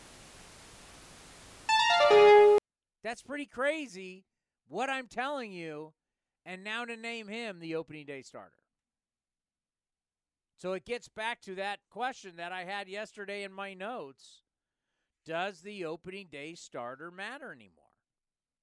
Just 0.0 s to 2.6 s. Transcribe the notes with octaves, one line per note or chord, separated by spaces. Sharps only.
A5
A#5
F5
D5
G#4